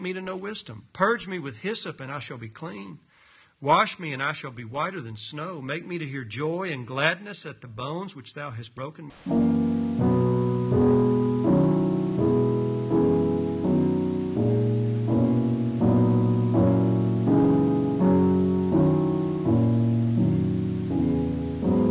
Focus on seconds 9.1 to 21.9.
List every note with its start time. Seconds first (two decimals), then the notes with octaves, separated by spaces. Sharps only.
9.26 F#2 E3 A#3
9.99 B2 F#3 B3
10.71 B2 G#3 B3
11.44 D#3 F#3 C#4 E4
12.18 B2 G#3 B3 E4
12.90 F#2 E3 G#3 B3 E4
13.63 F#2 D#3 F#3 B3 D#4
14.36 A#2 G#3 D#4
15.08 B2 A#3 C#4 E4
15.80 A#2 F#3 B3 D#4
16.54 A#2 F#3 A#3 C#4 E4
17.26 F#2 C#3 E3 G#3 D#4
17.99 F#2 C#3 F#3
18.71 D#3 F#3 C#4 E4
19.45 A#2 A#3 C#4 E4
20.17 F#2 D#3 F#3
20.90 E2 C#3 E3
21.62 G#2 F#3 B3